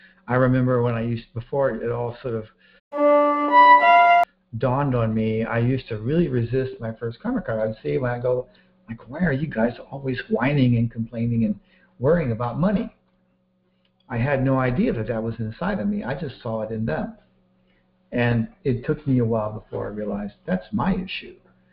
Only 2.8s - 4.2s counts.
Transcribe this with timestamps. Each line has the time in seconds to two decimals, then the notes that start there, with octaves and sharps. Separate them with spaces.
2.96 D4
3.51 B5
3.82 F5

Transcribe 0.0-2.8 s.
I remember when I used before it all sort of